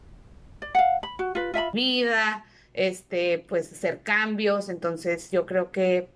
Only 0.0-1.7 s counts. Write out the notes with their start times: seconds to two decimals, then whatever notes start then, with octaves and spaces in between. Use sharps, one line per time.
0.62 D5
0.75 F5 F#5
1.03 B5
1.19 F#4
1.35 F4 B4
1.54 F4 E5 G5 B5